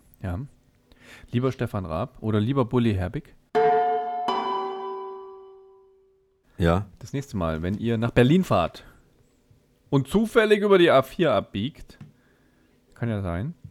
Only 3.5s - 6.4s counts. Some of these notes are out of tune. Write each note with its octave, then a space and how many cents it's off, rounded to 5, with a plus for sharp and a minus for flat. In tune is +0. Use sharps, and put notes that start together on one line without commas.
A4 +5 F5 +45 B5 +40
G4 -30 B5 +15